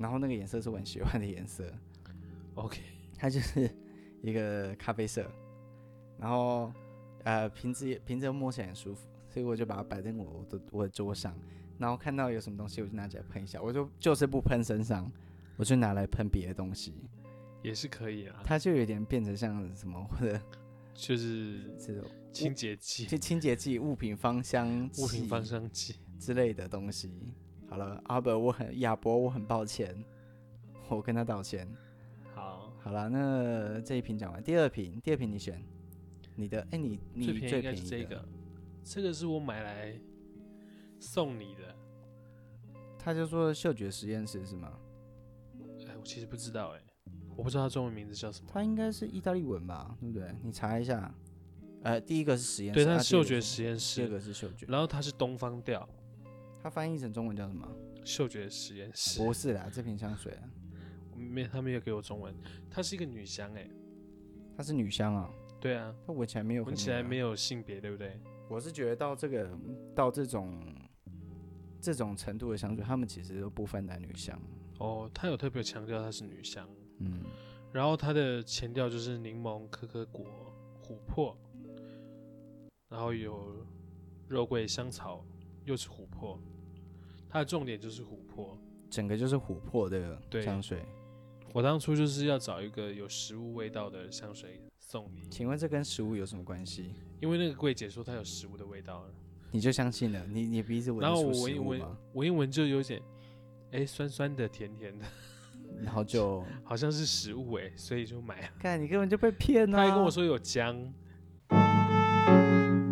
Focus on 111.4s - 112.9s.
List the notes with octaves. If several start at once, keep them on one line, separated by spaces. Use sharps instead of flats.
G#2 D#3 F#3 A3 A4
A4
A2 F#3 C#4 G#4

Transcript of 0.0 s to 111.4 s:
然后那个颜色是我很喜欢的颜色。OK，它就是一个咖啡色。然后呃，瓶子也瓶子又摸起来很舒服，所以我就把它摆在我的我的桌上。然后看到有什么东西，我就拿起来喷一下。我就就是不喷身上，我就拿来喷别的东西，也是可以啊。它就有点变成像什么或者就是这种清洁剂，就清洁剂、物品芳香物品芳香剂之类的东西。好了，阿伯，我很亚伯，我很抱歉，我跟他道歉。好，好了，那这一瓶讲完，第二瓶，第二瓶你选你的。哎，你你最便宜这个，这个是我买来。送你的，他就说嗅觉实验室是吗？哎，我其实不知道哎，我不知道他中文名字叫什么。他应该是意大利文吧，对不对？你查一下。呃，第一个是实验室，对，它是嗅觉实验室。第二个是嗅觉，然后它是东方调。它翻译成中文叫什么？嗅觉实验室。不是啦，这瓶香水啊，没，他没有给我中文。它是一个女香哎，它是女香啊。对啊，它闻起来没有，闻起来没有性别，对不对？我是觉得到这个到这种这种程度的香水，他们其实都不分男女香。哦，他有特别强调它是女香，嗯，然后它的前调就是柠檬、可可果、琥珀，然后有肉桂、香草，又是琥珀，它的重点就是琥珀，整个就是琥珀的香水。我当初就是要找一个有食物味道的香水送你。请问这跟食物有什么关系？因为那个柜姐说它有食物的味道了，你就相信了？你你鼻子闻？然后我闻一闻，闻一闻就有点，哎，酸酸的，甜甜的，然后就 好像是食物哎，所以就买了。看，你根本就被骗了。他还跟我说有姜，